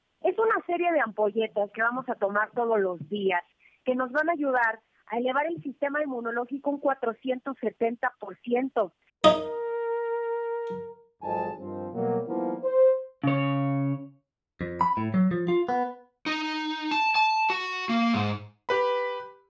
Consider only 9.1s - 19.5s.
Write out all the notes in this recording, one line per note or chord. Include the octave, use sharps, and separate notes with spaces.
D#4 A#4
G#1 F2 F#3 G#3 G#5 A5
G2 D#3 F3 C4
B2 F#3 G3 A#3
D#3 F3 G3 A#3 B3 E4
C5
C#3 C#5
F2
B5
A2
F#3
F3
F4
B3
D#4
A5
A5
F#4
A#3
G#2
G4 B4 B5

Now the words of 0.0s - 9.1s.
Es una serie de ampolletas que vamos a tomar todos los días que nos van a ayudar a elevar el sistema inmunológico un 470%.